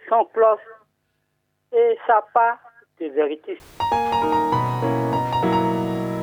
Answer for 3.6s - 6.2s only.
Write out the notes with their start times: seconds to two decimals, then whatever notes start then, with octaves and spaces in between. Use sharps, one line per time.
3.80 A#5
3.92 A#3 G#5
4.12 A#5
4.22 D#4 A#4
4.32 A#5
4.52 B2 B5
4.82 A#3 C#4 E4
5.13 B2 A#5
5.33 A#5
5.42 F#3 A#3 E4
5.53 A#5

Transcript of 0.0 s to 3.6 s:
son cloche et sa part de vérité